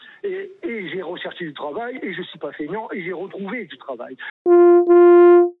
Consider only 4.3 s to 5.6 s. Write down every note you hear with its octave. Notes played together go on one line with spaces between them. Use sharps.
F4
F4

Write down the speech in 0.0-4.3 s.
Et, j'ai recherché du travail et je suis pas feignant et j'ai retrouvé du travail.